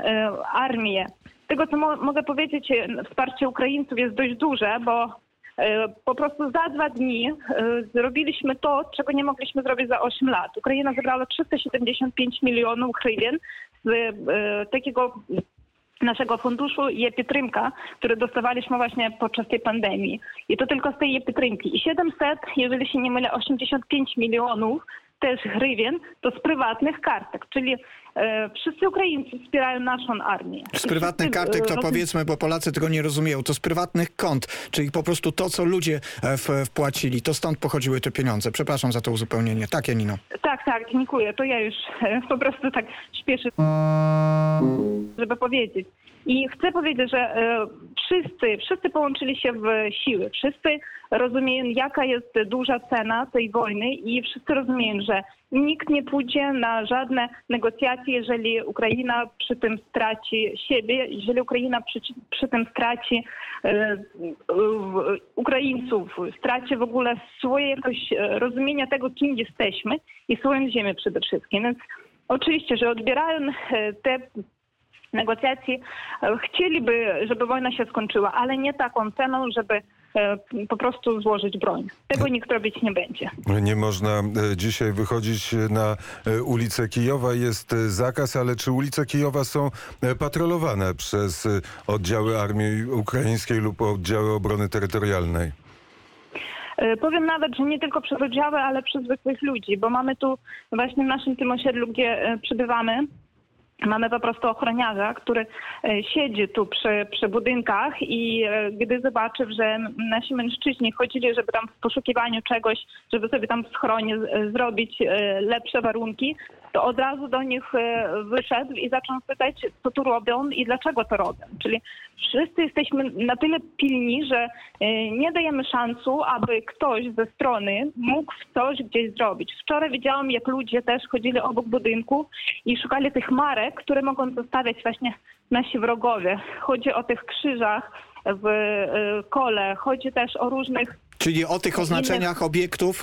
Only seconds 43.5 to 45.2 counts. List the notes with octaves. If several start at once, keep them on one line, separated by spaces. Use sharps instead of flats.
D#3
C3
G#2